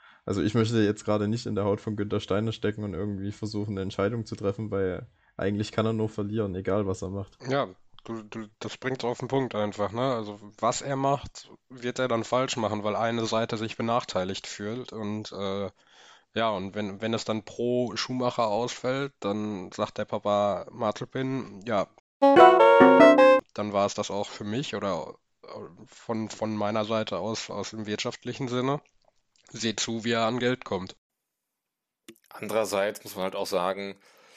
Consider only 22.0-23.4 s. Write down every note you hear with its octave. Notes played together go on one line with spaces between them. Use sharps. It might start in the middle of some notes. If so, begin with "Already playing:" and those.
C#4
F4 F#4 B4 E5 F#5
A#4 C#5
C4 F#4
D4 C5 E5
C5 G#5